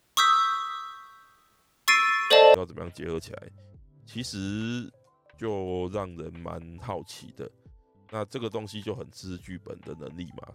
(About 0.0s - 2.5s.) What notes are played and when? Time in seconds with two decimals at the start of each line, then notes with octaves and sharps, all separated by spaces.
0.17 C#6 D#6 E6 G6 B6
1.88 C#6 E6 A6 C7 D7 D#7
2.30 A4 C5 D5 D#5 F5 A5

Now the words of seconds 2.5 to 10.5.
要怎么样结合起来？其实就让人蛮好奇的。那这个东西就很吃剧本的能力嘛。